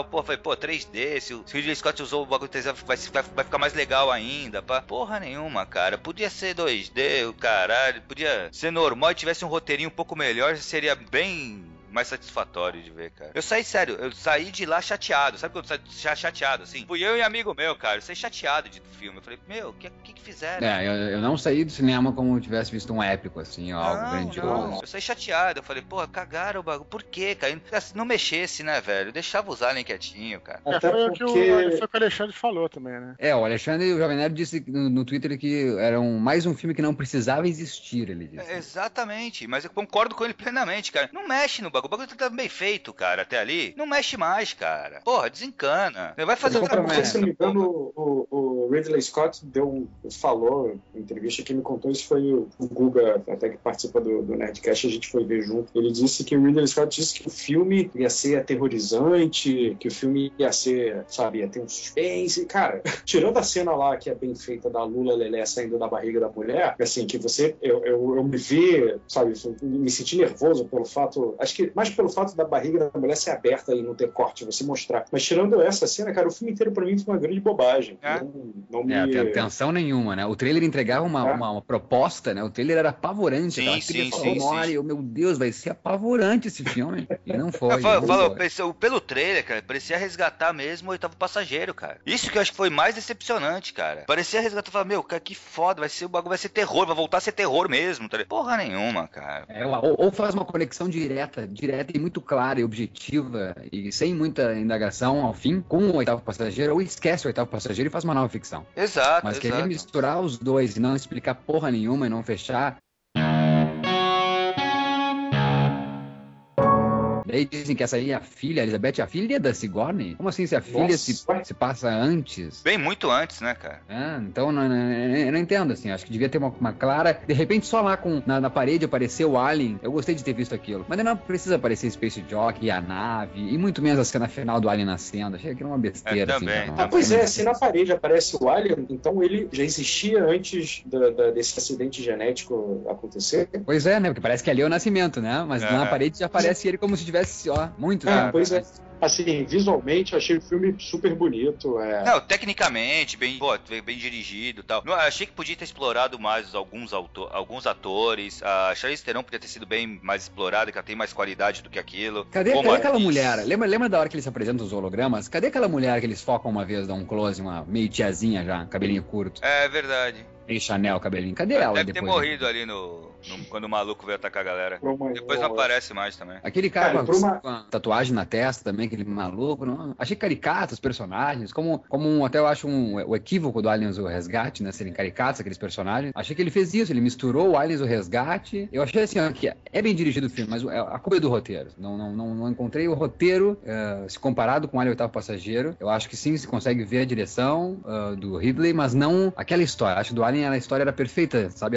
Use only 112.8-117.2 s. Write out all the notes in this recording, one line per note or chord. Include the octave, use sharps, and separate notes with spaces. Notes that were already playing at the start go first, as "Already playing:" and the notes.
D#2
F#4 C#5
C#4
C#2
D#1 D2 C#5 C#6